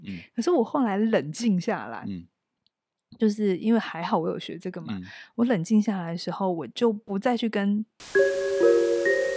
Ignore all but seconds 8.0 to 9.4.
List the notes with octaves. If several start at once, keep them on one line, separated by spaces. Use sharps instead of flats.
G4 C#5 G#6
F4 A#4 C#5
G4 C5 A#6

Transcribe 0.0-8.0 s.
嗯嗯嗯，可是我后来冷静下来，嗯。就是因为还好我有学这个嘛，嗯、我冷静下来的时候，我就不再去跟